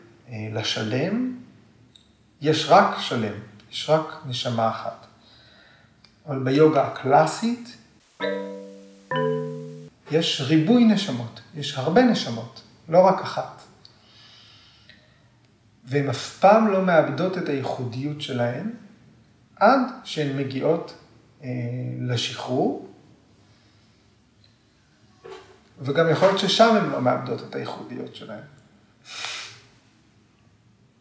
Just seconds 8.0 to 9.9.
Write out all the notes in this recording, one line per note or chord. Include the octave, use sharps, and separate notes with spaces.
G3 D4 A#4 B4 D5 D#5
D#3 B3 A4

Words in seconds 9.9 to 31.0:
יש ריבוי נשמות, יש הרבה נשמות, לא רק אחת. והן אף פעם לא מאבדות את הייחודיות שלהן, עד שהן מגיעות אה, לשחרור, וגם יכול להיות ששם הן לא מאבדות את הייחודיות שלהן.